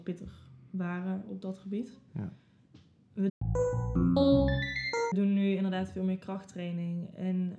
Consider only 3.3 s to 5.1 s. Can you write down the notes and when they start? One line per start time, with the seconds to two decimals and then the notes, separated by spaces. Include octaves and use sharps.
3.41 A1
3.55 B4
3.73 A#1
3.95 F2
4.16 C#4
4.32 C2
4.48 A6
4.62 B6
4.76 C7
4.93 A#4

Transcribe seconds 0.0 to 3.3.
pittig waren op dat gebied. Ja. We